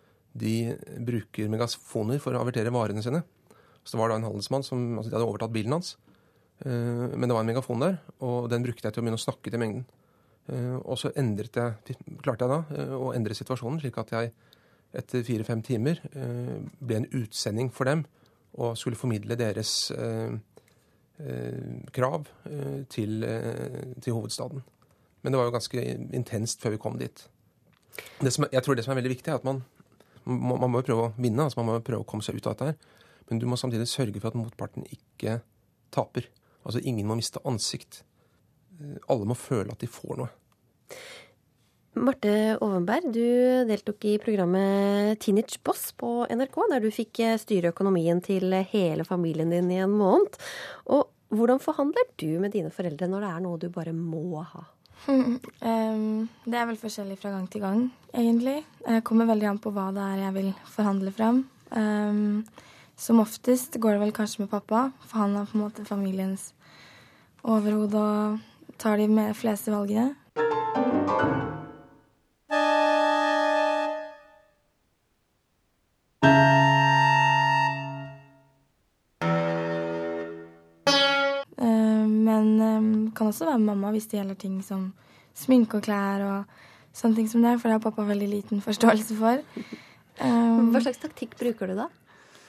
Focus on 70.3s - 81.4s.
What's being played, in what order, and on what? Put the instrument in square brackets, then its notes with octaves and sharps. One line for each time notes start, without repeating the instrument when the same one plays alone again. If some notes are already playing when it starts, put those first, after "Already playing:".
[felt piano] A#4 A#5 E6 F6 G#6 A6
A4 A5 C6
A3 B3 C4 D5 G5
G2 D4 D#4 F#4
G#4 C5 A5 B5 C#6 D6
D#2 A2 C3 C#4 E6 F#6
[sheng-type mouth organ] D4 D#5 G#5 A5
[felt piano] C#3 E5 G6 [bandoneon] A5 A#5
[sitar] E2
C#4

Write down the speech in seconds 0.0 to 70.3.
de bruker megafoner for å avertere varene sine. Så det var da en handelsmann som altså de hadde overtatt bilen hans. Eh, Men det var en megafon der, og den brukte jeg til å begynne å snakke til mengden. Eh, Og så endret jeg, klarte jeg da eh, å endre situasjonen, slik at jeg etter fire-fem timer ble en utsending for dem og skulle formidle deres krav til, til hovedstaden. Men det var jo ganske intenst før vi kom dit. Som, jeg tror det som er veldig viktig, er at man, man må prøve å vinne. altså Man må prøve å komme seg ut av dette her. Men du må samtidig sørge for at motparten ikke taper. Altså ingen må miste ansikt. Eh, Alle må føle at de får noe. Marte Ovenberg, du deltok i programmet Teenage Boss på NRK, der du fikk eh, styre økonomien til hele familien din i en måned. Og hvordan forhandler du med dine foreldre når det er noe du bare må ha? Ehm, det er vel forskjellig fra gang til gang, egentlig. Jeg kommer veldig an på hva det er jeg vil forhandle fram. Ehm, som oftest går det vel kanskje med pappa, for han er på en måte familiens overhode og tar de med fleste valgene.